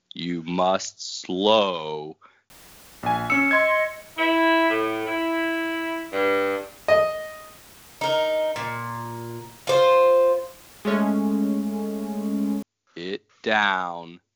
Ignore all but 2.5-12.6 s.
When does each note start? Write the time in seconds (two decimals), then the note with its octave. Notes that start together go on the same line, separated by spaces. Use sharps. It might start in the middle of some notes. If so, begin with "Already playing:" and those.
3.03 A#1 G#5
3.30 C#4 E6 C#7
3.51 D#5 C6 G#6
4.18 E4
4.70 A2
5.07 E4
6.13 G2
6.88 D#5
8.01 D#4 A#4
8.56 A#2
9.67 F4 C5
10.85 G#3 A3 C#4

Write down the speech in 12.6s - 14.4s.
it down